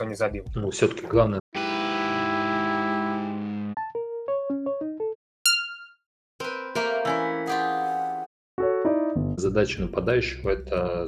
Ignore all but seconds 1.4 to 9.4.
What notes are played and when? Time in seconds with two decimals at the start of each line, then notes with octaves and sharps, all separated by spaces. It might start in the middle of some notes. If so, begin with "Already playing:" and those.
1.56 G#2 E4 G4 B4
3.77 A5
3.95 A#4
4.28 C#5
4.50 C#4
4.66 C#5
4.81 D#4
5.00 A4
5.46 F6
6.40 C4 A#4 B4
6.75 A3 A#3 G4 A#4
7.05 E3 C#4 E4
7.47 F4 G4 G#4 F#5
8.58 F#4 A4 C#5
8.85 D#4 E4 D5
9.16 G1